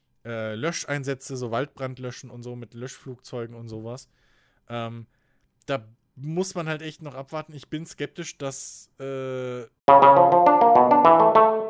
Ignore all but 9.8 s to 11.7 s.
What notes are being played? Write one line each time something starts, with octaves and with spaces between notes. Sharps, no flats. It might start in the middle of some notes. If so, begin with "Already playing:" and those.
C#3
C#3
F3
F3
D4
A#3
B2
D4
E3
A3
A3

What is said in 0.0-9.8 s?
äh, Löscheinsätze, so Waldbrand löschen und so mit Löschflugzeugen und sowas. Ähm, da muss man halt echt noch abwarten. Ich bin skeptisch, dass äh,